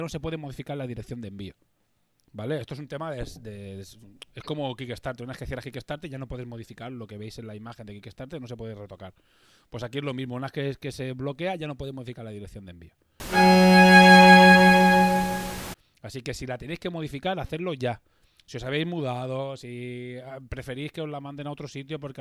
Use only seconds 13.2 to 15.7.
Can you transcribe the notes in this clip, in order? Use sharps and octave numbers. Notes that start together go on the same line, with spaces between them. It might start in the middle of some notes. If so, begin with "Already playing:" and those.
F#3 G#5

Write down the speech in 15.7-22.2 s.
Así que si la tenéis que modificar, hacerlo ya. Si os habéis mudado, si ah, preferís que os la manden a otro sitio porque